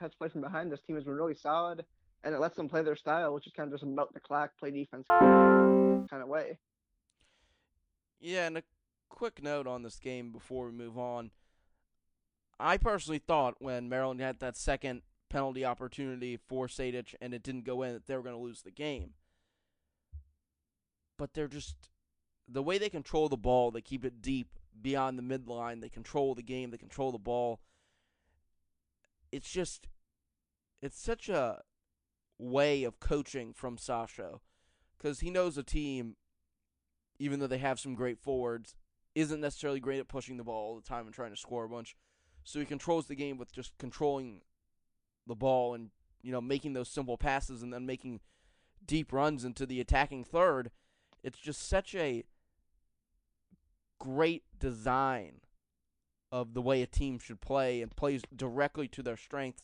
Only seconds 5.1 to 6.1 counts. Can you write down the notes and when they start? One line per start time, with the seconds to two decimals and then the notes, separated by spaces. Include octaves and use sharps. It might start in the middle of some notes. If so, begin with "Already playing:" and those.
Already playing: F4 A4 F5
5.21 G3 C4